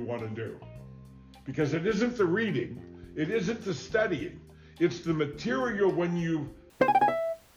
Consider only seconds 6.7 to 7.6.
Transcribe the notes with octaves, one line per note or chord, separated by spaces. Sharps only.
C5
G#5
G5
G#5
E5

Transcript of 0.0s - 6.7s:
want to do. Because it isn't the reading, it isn't the studying, it's the material when you